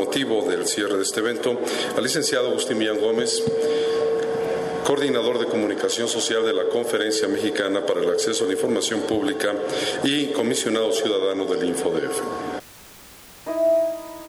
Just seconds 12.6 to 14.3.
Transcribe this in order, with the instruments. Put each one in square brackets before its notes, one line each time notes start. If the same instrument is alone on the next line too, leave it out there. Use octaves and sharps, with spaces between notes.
[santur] D#4 E4 D#5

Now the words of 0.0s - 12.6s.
motivo del cierre de este evento al licenciado Agustín Millán Gómez, coordinador de comunicación social de la Conferencia Mexicana para el Acceso a la Información Pública y comisionado ciudadano del InfoDF.